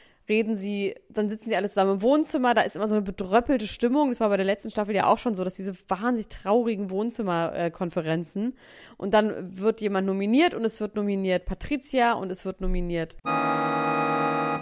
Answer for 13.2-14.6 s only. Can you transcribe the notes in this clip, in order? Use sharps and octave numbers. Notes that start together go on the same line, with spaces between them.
D#3 E3 A#3 C#4 D#6